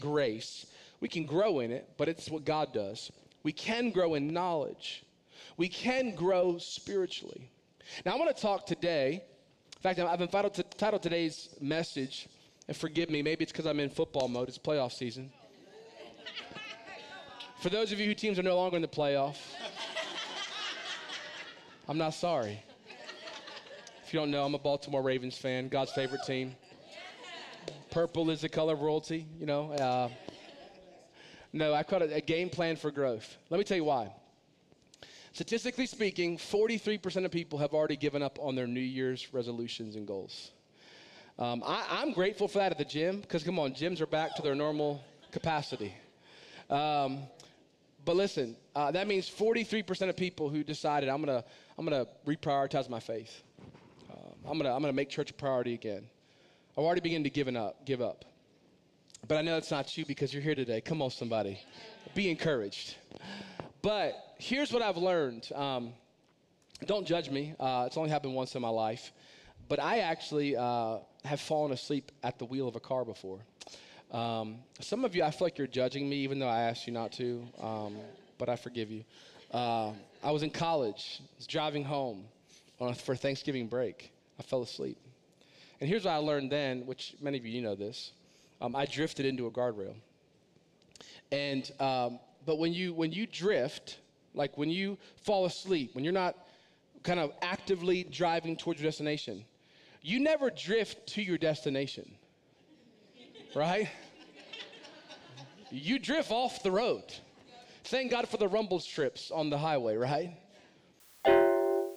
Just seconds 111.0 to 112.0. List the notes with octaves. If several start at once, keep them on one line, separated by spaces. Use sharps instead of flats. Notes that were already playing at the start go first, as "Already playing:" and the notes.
F4 G4 C#5 E5 G5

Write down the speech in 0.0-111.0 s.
grace. We can grow in it, but it's what God does. We can grow in knowledge. We can grow spiritually. Now I want to talk today. In fact, I've entitled to, titled today's message and forgive me, maybe it's because I'm in football mode. It's playoff season. For those of you whose teams are no longer in the playoff, I'm not sorry. If you don't know, I'm a Baltimore Ravens fan, God's favorite team. Purple is the color of royalty, you know. Uh, no, I call it a game plan for growth. Let me tell you why. Statistically speaking, 43% of people have already given up on their New Year's resolutions and goals. Um, I, am grateful for that at the gym because, come on, gyms are back to their normal capacity. Um, but listen, uh, that means 43% of people who decided I'm gonna I'm gonna reprioritize my faith. Uh, I'm gonna I'm gonna make church a priority again. I've already begun to give up, give up. But I know it's not you because you're here today. Come on, somebody, be encouraged. But here's what I've learned. Um, don't judge me. Uh, it's only happened once in my life. But I actually uh, have fallen asleep at the wheel of a car before. Um, some of you, I feel like you're judging me, even though I asked you not to, um, but I forgive you. Uh, I was in college, I was driving home a, for Thanksgiving break. I fell asleep. And here's what I learned then, which many of you know this. Um, I drifted into a guardrail. And, um, but when you, when you drift, like when you fall asleep, when you're not kind of actively driving towards your destination, you never drift to your destination, right? You drift off the road. Thank God for the rumble strips on the highway, right?